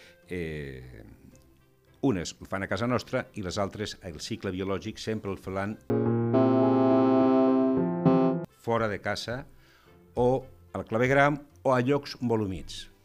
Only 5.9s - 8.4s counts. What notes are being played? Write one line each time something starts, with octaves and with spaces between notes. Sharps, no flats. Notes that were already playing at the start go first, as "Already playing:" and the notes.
Already playing: A#2 C#3 A#3
A#2
C3 E4
G#4
E4
E4
C4
F3
C3 E3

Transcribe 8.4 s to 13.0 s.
fora de casa o al clavegram o a llocs molt humits